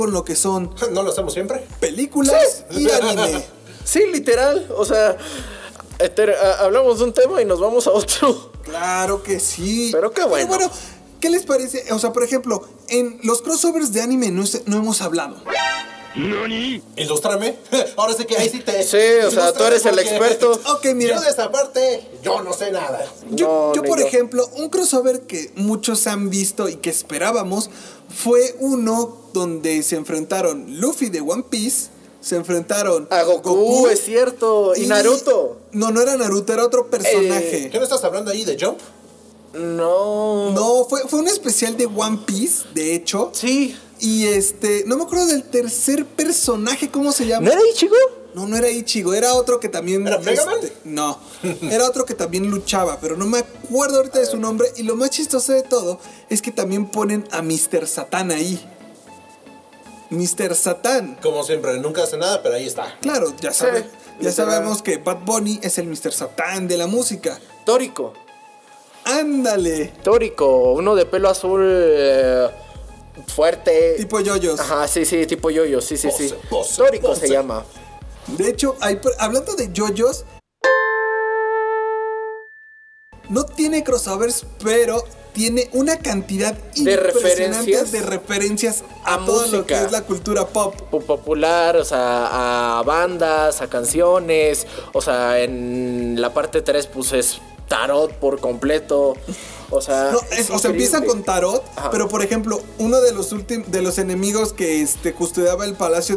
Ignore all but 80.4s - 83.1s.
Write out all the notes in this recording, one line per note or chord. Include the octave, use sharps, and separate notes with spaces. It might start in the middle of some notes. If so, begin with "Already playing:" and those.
A4 C5 A6